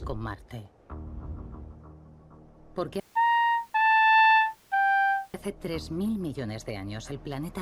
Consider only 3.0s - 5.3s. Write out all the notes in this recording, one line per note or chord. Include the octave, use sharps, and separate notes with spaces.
A#5
A5
G5